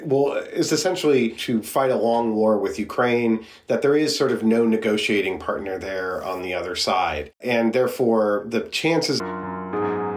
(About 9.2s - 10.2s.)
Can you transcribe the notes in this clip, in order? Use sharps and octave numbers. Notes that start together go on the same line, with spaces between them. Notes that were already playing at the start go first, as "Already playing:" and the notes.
Already playing: F#2 D4 F4 A#4
F#2
G#2 B3 D#4 G#4
F#2